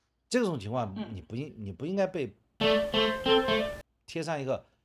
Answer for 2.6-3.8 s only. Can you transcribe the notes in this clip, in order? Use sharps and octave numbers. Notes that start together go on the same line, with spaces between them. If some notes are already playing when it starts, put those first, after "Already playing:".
A3 D5
A3 C5
C4 A4
C5
A3
D5